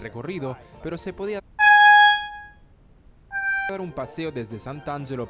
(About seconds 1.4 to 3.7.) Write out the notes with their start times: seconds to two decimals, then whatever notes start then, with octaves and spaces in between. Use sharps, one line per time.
1.61 G#5
3.34 G5